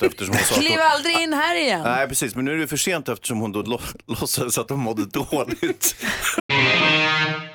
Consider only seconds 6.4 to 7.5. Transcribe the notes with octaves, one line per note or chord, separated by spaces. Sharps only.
C#3
C3
G#3
F3
D#3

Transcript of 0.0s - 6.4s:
eftersom hon sa att Kliv hon... aldrig in här igen. Nej precis, men nu är det för sent eftersom hon då lo- låtsades att hon mådde dåligt.